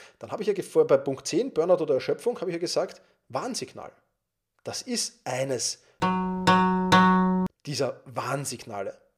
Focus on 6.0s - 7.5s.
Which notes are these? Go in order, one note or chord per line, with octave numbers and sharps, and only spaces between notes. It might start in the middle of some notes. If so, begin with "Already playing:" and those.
F#3
F#3
F#3